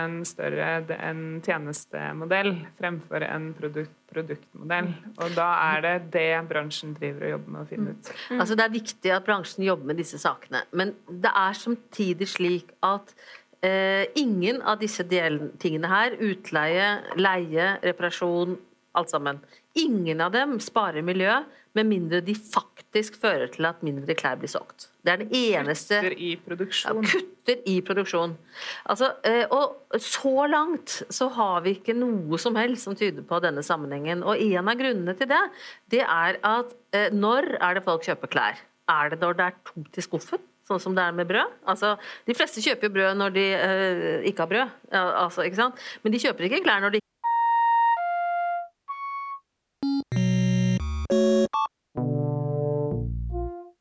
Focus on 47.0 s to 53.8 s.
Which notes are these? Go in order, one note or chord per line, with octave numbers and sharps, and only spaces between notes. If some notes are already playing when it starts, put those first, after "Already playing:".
A#5
F5
C#6
C#4
B2 F#3
D2
A3 F#4 C#5
A5 C#6 D6
B2 D3
A#1
F4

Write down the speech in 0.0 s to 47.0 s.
en større en tjenestemodell fremfor en produkt, produktmodell. Og da er det det bransjen driver og jobber med å finne ut. Mm. Altså, det er viktig at bransjen jobber med disse sakene, men det er samtidig slik at ingen av disse tingene her, utleie, leie, reparasjon, alt sammen, ingen av dem sparer miljøet med mindre de faktisk fører til at mindre klær blir solgt. Det er den eneste Kutter i produksjon. Ja, kutter i produksjon. Altså, eh, og så langt så har vi ikke noe som helst som tyder på denne sammenhengen. Og en av grunnene til det, det er at eh, når er det folk kjøper klær? Er det når det er tomt i skuffen? Sånn som det er med brød. Altså, de fleste kjøper jo brød når de øh, ikke har brød, altså, ikke men de kjøper ikke klær når de